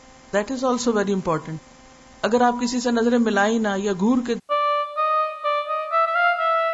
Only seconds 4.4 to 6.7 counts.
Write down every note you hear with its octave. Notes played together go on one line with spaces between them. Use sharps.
D5
D#5
D5
D#5
E5
E5
F5
E5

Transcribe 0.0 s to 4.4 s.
that is also very important اگر آپ کسی سے نظریں ملائی نہ یا گور کے